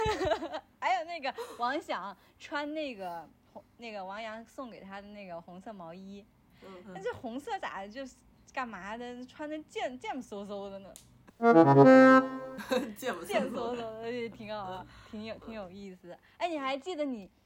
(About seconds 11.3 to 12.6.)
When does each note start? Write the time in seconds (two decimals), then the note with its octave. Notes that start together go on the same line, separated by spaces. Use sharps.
11.42 A#3
11.53 E3
11.63 C#3
11.74 C#3
11.84 C4